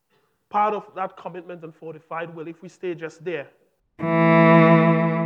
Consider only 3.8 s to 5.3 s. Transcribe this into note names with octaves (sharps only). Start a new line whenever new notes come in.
E3 A3